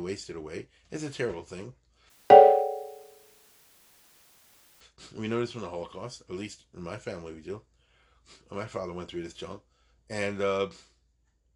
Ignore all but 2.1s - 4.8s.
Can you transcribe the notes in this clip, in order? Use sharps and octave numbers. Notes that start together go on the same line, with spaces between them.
G#4 A4 C#5 D5 F#5 G5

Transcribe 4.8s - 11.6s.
We know this from the Holocaust, at least in my family we do. My father went through this junk. And uh,